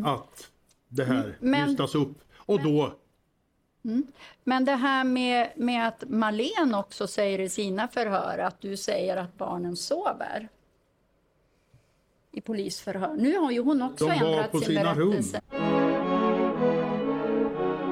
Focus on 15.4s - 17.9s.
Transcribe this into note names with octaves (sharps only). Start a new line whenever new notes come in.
E3 G#3 C#4 C#5
F#3 A3 C#4 C#5
E3 G#3 B3 B4
D#3 A3 C#4 A4
D#3 F#3 C#4 F#4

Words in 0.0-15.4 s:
att det här Men- lyftas upp. Och då, Men det här med, med att Malen också säger i sina förhör att du säger att barnen sover. I polisförhör. Nu har ju hon också De ändrat sin sina berättelse.